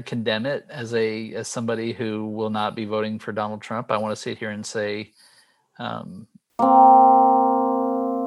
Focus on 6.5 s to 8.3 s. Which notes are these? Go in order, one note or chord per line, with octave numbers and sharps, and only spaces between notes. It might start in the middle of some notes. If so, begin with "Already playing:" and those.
A#3 C4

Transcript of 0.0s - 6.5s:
condemn it as a as somebody who will not be voting for Donald Trump. I want to sit here and say, um,